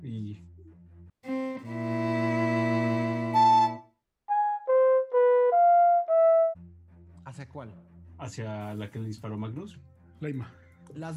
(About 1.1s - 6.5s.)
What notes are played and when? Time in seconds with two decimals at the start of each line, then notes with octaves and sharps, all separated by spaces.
1.25 C4
1.66 A#2 E4
3.34 A5
4.30 G#5
4.69 C5
5.14 B4
5.52 F5
6.09 E5